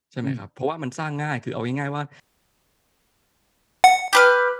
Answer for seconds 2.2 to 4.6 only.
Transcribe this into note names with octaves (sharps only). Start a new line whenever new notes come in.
F#5
G4 B4 F6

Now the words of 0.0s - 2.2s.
ใช่ไหมครับเพราะว่ามันสร้างง่ายคือเอาง่ายๆว่า